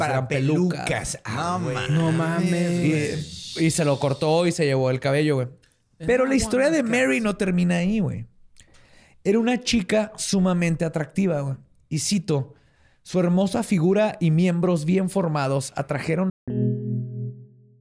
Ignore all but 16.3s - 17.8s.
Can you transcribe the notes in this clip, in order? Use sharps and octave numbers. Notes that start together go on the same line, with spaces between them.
B2 G#3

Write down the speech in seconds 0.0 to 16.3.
Para hicieran pelucas. pelucas. Ah, No güey. mames. No mames. Y, y se lo cortó y se llevó el cabello, güey. Pero la historia de Mary no termina ahí, güey. Era una chica sumamente atractiva, güey. Y cito, su hermosa figura y miembros bien formados atrajeron